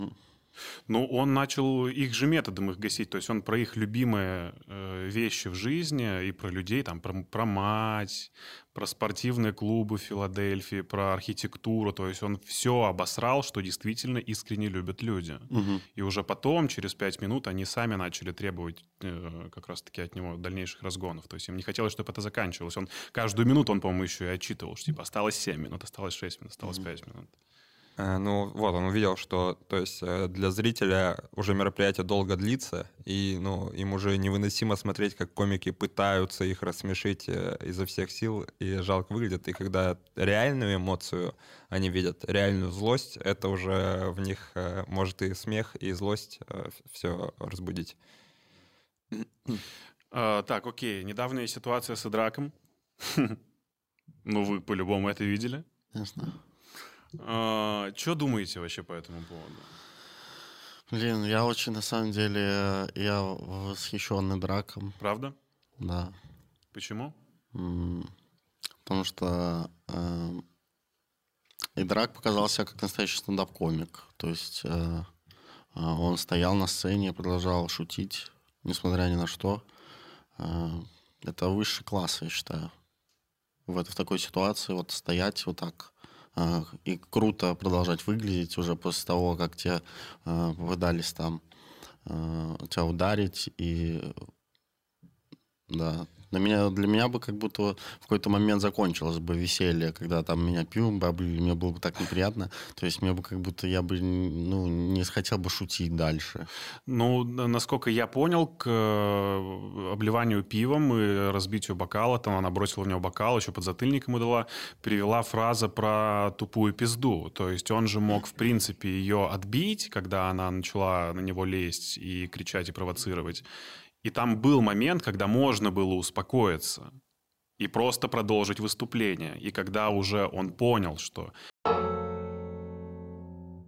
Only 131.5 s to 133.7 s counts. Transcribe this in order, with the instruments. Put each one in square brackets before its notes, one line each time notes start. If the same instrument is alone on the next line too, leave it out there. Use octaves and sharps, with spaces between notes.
[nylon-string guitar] F2 F#3 [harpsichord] A3 [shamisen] A#3 G#4 [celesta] E6